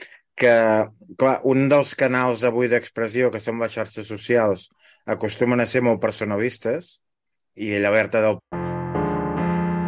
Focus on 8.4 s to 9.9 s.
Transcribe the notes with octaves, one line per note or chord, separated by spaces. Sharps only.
F1 F2 F3
D#2 D3 F3 G#3
F2 F3 G#3